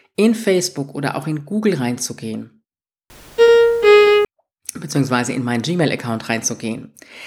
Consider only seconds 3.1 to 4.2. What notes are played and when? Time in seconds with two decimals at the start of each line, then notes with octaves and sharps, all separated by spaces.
3.39 A#4
3.83 G#4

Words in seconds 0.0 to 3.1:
in Facebook oder auch in Google reinzugehen,